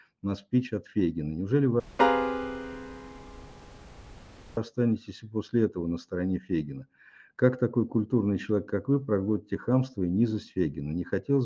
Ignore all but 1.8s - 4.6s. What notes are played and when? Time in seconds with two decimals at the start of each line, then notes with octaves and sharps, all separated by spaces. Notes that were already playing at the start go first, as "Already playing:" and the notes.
1.99 C4 G4 G#4 B4 F5 A#5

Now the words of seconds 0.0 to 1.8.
на спич от Фейгина. Неужели вы